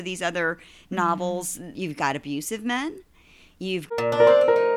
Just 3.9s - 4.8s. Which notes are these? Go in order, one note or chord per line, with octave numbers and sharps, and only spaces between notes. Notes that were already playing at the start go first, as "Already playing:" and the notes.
Already playing: A#4
A#2
D4
A#4
C4 C5
C4
A#4
D#4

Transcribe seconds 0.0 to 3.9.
these other Mm. novels, you've got abusive men, you've